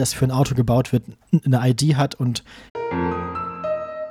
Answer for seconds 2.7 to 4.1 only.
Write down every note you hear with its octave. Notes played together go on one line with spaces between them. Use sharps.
A#4
F2
D#6
E6
D#5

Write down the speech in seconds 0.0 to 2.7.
das für ein Auto gebaut wird, eine ID hat und